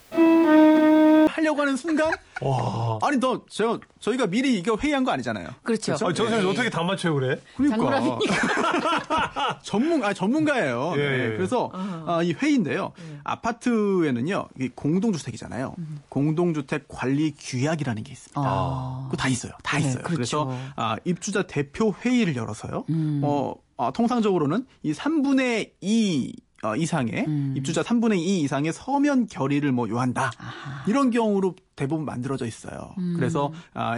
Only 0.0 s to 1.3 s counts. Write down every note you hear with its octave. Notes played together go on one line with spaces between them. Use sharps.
E4
D#4
D#4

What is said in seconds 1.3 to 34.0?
하려고 하는 순간 와. 아니 너저 저희가 미리 이거 회의한 거 아니잖아요. 그렇죠. 아, 정선생 네. 어떻게 다 맞춰요, 그래? 그러니까 전문 아 전문가예요. 예, 네, 예. 그래서 아, 이 회의인데요. 아파트에는요 이 공동주택이잖아요. 공동주택 관리 규약이라는 게 있습니다. 아. 그거 다 있어요. 다 네, 있어요. 그렇죠. 래서 아, 입주자 대표 회의를 열어서요. 어, 아, 통상적으로는 이 3분의 2 어, 이상의 입주자 3분의 2 이상의 서면 결의를 뭐 요한다. 이런 경우로 대부분 만들어져 있어요. 그래서 아,